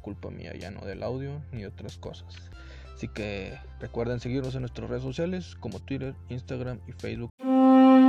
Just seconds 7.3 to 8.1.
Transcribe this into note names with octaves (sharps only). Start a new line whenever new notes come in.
C4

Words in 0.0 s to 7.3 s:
culpa mía, ya no del audio ni otras cosas. Así que recuerden seguirnos en nuestras redes sociales como Twitter, Instagram y Facebook